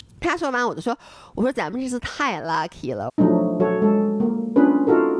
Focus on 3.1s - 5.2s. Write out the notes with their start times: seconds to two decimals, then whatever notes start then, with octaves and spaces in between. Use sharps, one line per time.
3.18 F3 F#3 A3 D4 D#4
3.60 F#3 F#4 A4 C#5
3.82 G#3 A4
4.20 A#3
4.56 B3 C#4 D4 F4 G#4 B4
4.87 D#4 F4 F#4 A4 A#4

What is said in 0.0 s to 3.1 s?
他说完，我就说：“我说咱们这次太 lucky 了。